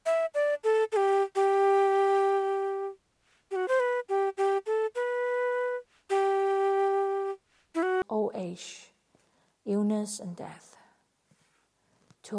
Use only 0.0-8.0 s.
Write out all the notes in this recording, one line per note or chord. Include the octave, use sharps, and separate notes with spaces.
E5
D5
A4
A4
G4
G4
G4
F#4
C5
B4
G4
G4
A4
B4
G4
E4
F#4